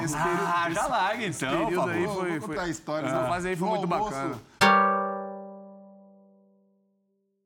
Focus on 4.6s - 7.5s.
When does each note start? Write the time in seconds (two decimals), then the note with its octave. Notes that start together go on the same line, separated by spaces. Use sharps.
4.61 G3 G4 A#4 B4 C#5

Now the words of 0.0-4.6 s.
esse Ah, já larga então, período por aí foi- vou foi- contar a história. Essa fase aí foi muito almoço bacana.